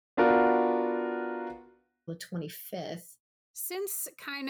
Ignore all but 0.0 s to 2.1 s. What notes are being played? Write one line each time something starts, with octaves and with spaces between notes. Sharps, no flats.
B3 D4 F4 F#4 A#4